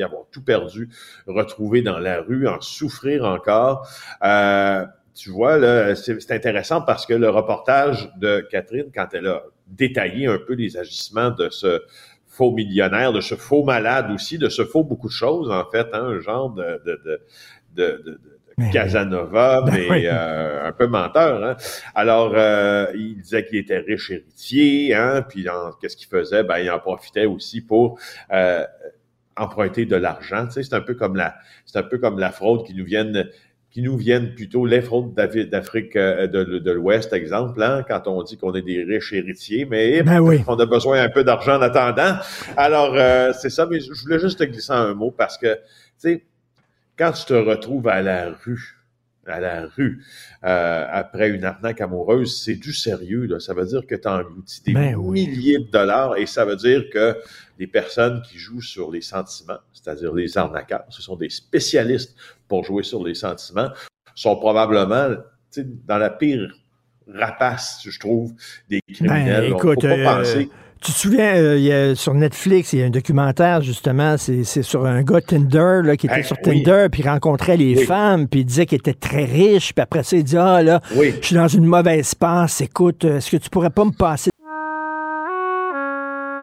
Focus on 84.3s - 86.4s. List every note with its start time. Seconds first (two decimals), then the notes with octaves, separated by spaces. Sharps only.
84.41 D#4
85.28 F#4
85.72 C#4